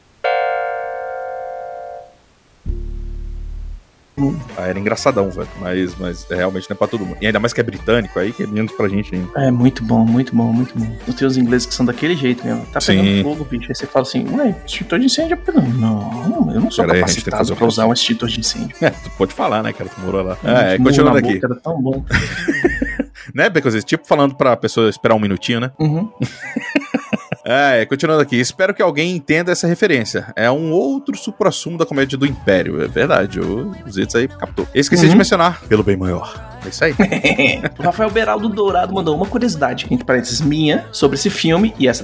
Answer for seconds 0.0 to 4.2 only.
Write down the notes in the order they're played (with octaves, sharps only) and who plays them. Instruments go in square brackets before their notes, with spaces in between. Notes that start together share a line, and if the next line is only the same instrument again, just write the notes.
[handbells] A#4 C5 D5 F5 F#5
[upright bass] D1 F4